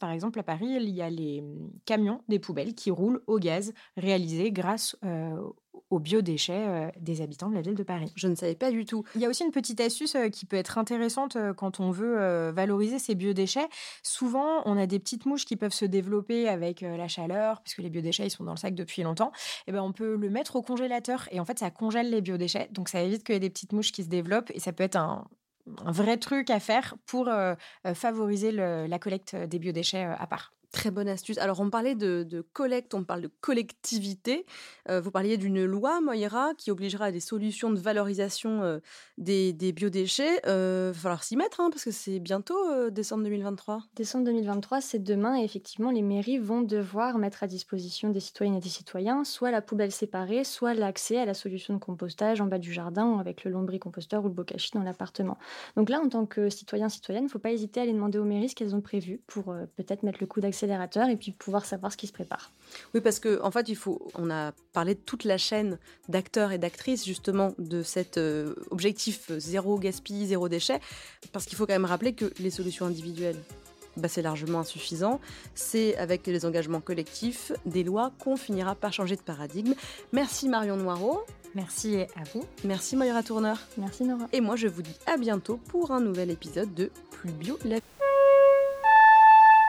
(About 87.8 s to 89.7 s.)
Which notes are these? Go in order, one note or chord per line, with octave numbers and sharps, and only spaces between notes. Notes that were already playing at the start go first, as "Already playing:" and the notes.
C#5
A5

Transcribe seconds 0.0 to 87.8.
Par exemple, à Paris, il y a les hum, camions des poubelles qui roulent au gaz réalisé grâce aux biodéchets euh, des habitants de la ville de Paris. Je ne savais pas du tout. Il y a aussi une petite astuce euh, qui peut être intéressante euh, quand on veut valoriser ces biodéchets. Souvent, on a des petites mouches qui peuvent se développer avec la chaleur, puisque les biodéchets ils sont dans le sac depuis longtemps. Et eh ben on peut le mettre au congélateur et en fait ça congèle les biodéchets, donc ça évite qu'il y ait des petites mouches qui se développent et ça peut être un, vrai truc à faire pour favoriser la collecte des biodéchets à part. Très bonne astuce. Alors, on parlait de, collecte, on parle de collectivité. Euh, vous parliez d'une loi, Moira, qui obligera à des solutions de valorisation euh, des, biodéchets. Euh, va falloir s'y mettre, hein, parce que c'est bientôt euh, décembre 2023. Décembre 2023, c'est demain, et effectivement, les mairies vont devoir mettre à disposition des citoyennes et des citoyens soit la poubelle séparée, soit l'accès à la solution de compostage en bas du jardin, avec le lombricomposteur ou le bokashi dans l'appartement. Donc là, en tant que citoyen, citoyenne, il ne faut pas hésiter à aller demander aux mairies ce qu'elles ont prévu pour peut-être mettre le coup d'accès et puis pouvoir savoir ce qui se prépare. Oui, parce qu'en en fait, il faut, on a parlé de toute la chaîne d'acteurs et d'actrices justement de cet euh, objectif zéro gaspille, zéro déchet, parce qu'il faut quand même rappeler que les solutions individuelles, bah, c'est largement insuffisant. C'est avec les engagements collectifs, des lois qu'on finira par changer de paradigme. Merci Marion Noireau. Merci à vous. Merci Moira Tourneur. Merci Nora. Et moi je vous dis à bientôt pour un nouvel épisode de Plus bio la